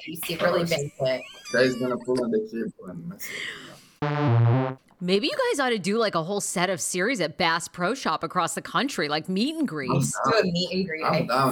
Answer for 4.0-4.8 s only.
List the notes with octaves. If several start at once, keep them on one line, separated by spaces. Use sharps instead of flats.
D3
A#2
C3